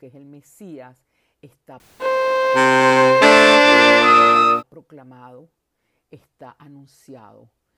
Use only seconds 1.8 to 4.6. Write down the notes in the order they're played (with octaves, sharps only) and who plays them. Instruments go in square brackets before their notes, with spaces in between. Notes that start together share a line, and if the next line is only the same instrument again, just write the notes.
[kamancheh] C5
[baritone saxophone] C3
[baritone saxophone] A3 [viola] D4
[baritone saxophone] A#2
[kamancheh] D#6 E6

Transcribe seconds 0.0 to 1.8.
que es el Mesías, está